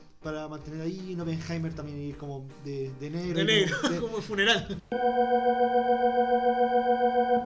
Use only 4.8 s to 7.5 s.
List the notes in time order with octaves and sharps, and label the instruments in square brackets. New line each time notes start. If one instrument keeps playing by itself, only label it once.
[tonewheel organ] A#3 B4 F#5 G6